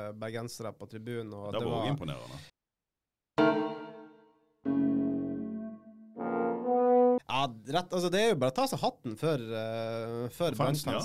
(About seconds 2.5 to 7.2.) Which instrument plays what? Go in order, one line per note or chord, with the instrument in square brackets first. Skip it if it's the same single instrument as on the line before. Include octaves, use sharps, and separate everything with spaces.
[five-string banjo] D#3 [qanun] A3
[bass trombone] F#1 [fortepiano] C#3 [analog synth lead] A3
[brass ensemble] B1 F2 C#3 A#3
B3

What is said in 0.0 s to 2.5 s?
bergensere på tribunen. Det var òg imponerende.